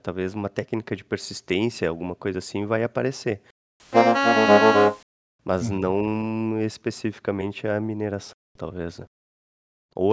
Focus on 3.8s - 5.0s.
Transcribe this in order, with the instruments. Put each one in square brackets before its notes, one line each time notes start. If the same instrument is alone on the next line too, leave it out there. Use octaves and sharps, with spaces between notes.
[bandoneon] A#2 A#3 [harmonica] C4
[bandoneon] A#2 A#3
[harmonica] C#4
[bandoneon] A#2 A#3
A2 A3
G#2 G#3
A2 A3
G#2 G#3